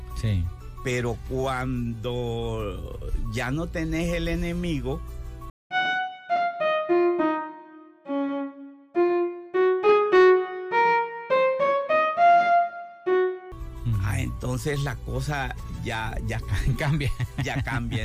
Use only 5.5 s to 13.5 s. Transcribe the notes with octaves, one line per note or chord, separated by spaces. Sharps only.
F#5
F5
D#5
F4
D#4
C#4
F4
F#4
G#4
F#4
A#4
C5
C#5
D#5
F5
F#4